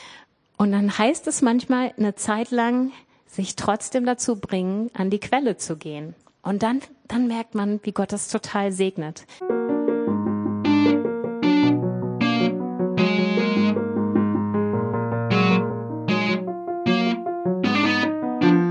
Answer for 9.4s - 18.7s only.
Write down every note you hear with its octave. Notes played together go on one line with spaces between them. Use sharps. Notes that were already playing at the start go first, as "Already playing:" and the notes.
Already playing: F#4
A#3
D4
A#3
G#2
G#2
G#2
G#2 D4
A#3
A#3
A#3
F#3 D4
B2
F#3
B2
A#3 D4
F#3
B3
F#3
F#3 G#3
F#3
A#3
G#2
A#3
G#2
G#2
G#2
G#3
A#2
A#2
A#2
F#3 G#3
A#2
A#2
D#4
F#3 G#3
F#3
F4
F4
F#3 A#3
F4
F4
F#3
G#2 B3
D4
B3 D#4
D#4
B3
F3 D4